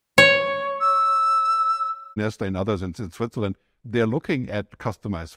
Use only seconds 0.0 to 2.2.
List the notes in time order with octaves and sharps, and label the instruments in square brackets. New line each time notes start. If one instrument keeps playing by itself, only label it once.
[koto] C#5
[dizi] E6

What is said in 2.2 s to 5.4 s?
Nestle and others in, in Switzerland, they're looking at customized